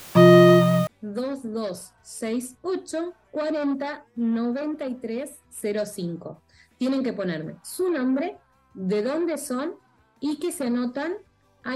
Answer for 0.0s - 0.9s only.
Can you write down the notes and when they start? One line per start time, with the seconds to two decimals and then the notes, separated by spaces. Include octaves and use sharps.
0.15 C3 F3 F4 D#5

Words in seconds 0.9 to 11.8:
2268 40 93 05. Tienen que ponerme su nombre, de dónde son y que se anotan a